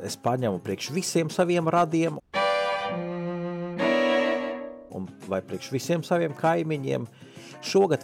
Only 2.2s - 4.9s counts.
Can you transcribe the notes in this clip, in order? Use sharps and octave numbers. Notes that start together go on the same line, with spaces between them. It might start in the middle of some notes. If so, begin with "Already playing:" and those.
B4 D5 F5 G5
F3
B3 D4 E4 A#4 C#5